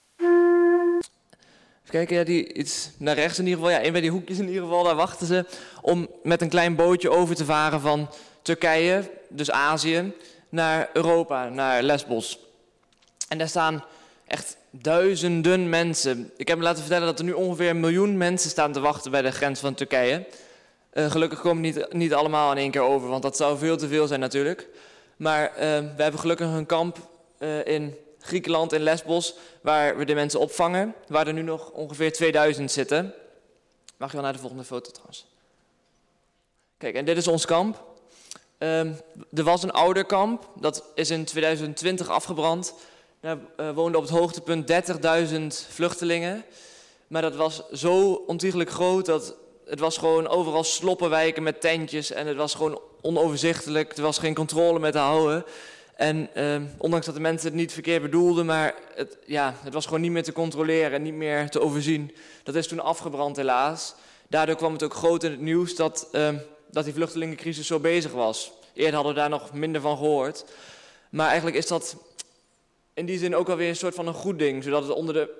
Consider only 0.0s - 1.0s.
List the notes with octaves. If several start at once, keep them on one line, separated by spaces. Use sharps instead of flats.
F4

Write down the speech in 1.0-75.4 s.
Even kijken, ja, die, iets naar rechts in ieder geval. Ja, een bij die hoekjes in ieder geval. Daar wachten ze om met een klein bootje over te varen van Turkije, dus Azië, naar Europa, naar Lesbos. En daar staan echt duizenden mensen. Ik heb me laten vertellen dat er nu ongeveer een miljoen mensen staan te wachten bij de grens van Turkije. Uh, gelukkig komen niet, niet allemaal in één keer over, want dat zou veel te veel zijn natuurlijk. Maar uh, we hebben gelukkig een kamp uh, in Griekenland, in Lesbos, waar we de mensen opvangen. Waar er nu nog ongeveer 2000 zitten. Mag je wel naar de volgende foto trouwens. Kijk, en dit is ons kamp. Um, er was een ouder kamp, dat is in 2020 afgebrand. Daar uh, woonden op het hoogtepunt 30.000 vluchtelingen. Maar dat was zo ontiegelijk groot dat het was gewoon overal sloppenwijken met tentjes en het was gewoon onoverzichtelijk. Er was geen controle met te houden. En eh, ondanks dat de mensen het niet verkeerd bedoelden, maar het, ja, het was gewoon niet meer te controleren en niet meer te overzien. Dat is toen afgebrand helaas. Daardoor kwam het ook groot in het nieuws dat, uh, dat die vluchtelingencrisis zo bezig was. Eerder hadden we daar nog minder van gehoord. Maar eigenlijk is dat in die zin ook alweer een soort van een goed ding, zodat het onder de